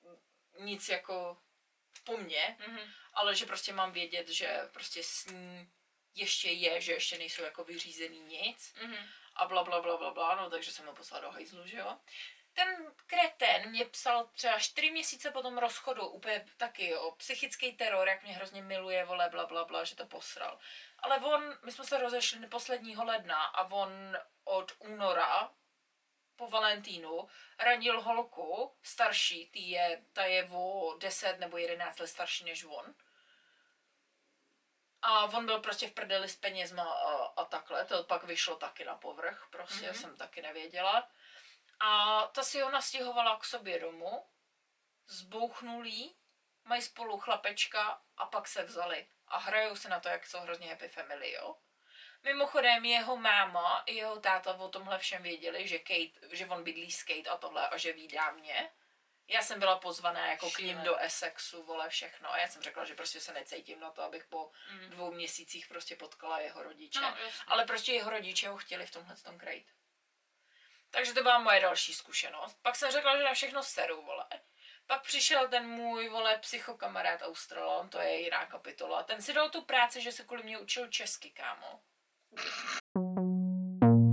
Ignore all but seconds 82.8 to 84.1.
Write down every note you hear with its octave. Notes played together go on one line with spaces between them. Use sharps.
F#3
F#3
A#2 A#3